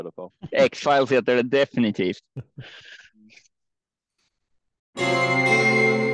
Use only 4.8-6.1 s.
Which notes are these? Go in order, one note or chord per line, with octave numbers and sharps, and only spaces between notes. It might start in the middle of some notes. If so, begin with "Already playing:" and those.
C3 F3 F#3 C4 C#5 C7
A2 F#4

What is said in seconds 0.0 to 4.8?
vi det för? X-files heter det definitivt.